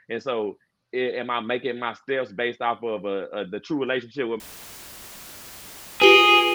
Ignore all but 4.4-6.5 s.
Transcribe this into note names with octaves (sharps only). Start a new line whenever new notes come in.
F4 G4 G#4 B4